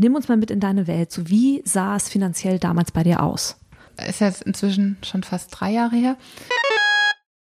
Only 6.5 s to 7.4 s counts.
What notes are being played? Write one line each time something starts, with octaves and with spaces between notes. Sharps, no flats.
B4
A#5
C#5
A4
G#5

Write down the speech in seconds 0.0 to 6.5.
Nimm uns mal mit in deine Welt. So wie sah es finanziell damals bei dir aus? Ist jetzt inzwischen schon fast drei Jahre her.